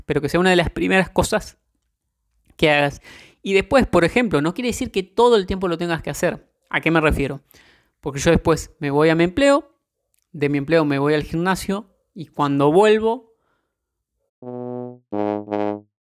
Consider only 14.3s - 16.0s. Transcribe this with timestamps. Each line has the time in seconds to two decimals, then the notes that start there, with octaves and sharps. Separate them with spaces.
14.43 B2
15.12 G#2
15.48 G#2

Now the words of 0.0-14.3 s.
Pero que sea una de las primeras cosas que hagas. Y después, por ejemplo, no quiere decir que todo el tiempo lo tengas que hacer. ¿A qué me refiero? Porque yo después me voy a mi empleo, de mi empleo me voy al gimnasio y cuando vuelvo,